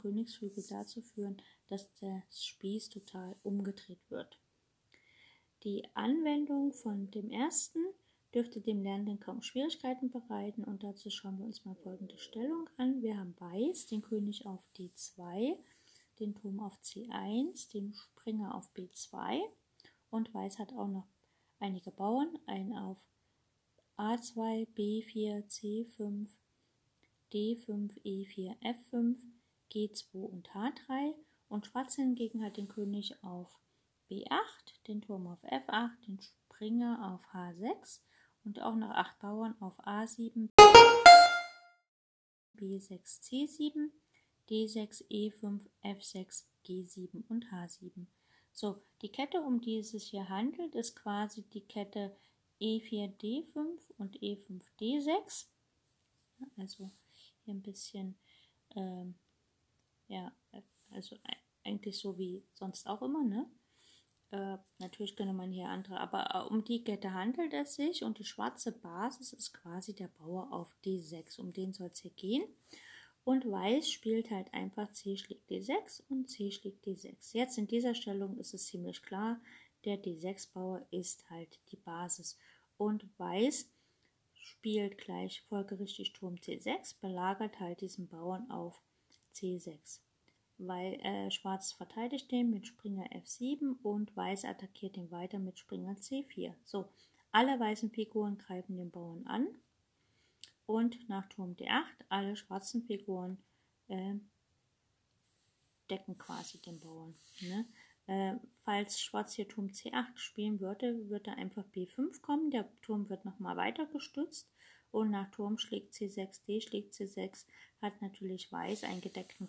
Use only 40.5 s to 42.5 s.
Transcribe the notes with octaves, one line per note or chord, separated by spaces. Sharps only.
G#4
A#4
F5